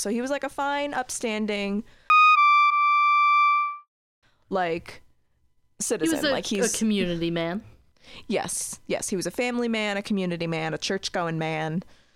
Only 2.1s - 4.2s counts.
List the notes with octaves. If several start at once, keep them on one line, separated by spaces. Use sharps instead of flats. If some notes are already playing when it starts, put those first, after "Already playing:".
Already playing: D#6
D6
D6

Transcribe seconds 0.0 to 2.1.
So he was like a fine, upstanding,